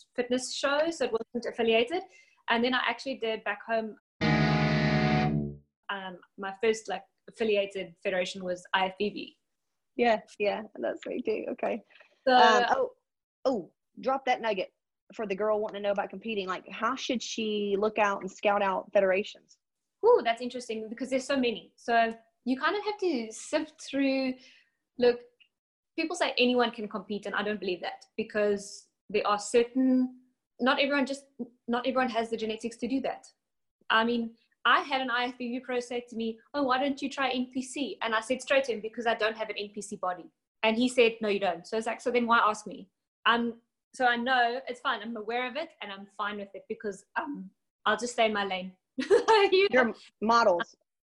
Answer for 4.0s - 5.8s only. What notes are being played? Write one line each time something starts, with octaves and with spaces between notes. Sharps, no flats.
D2 D#3 G#3 B3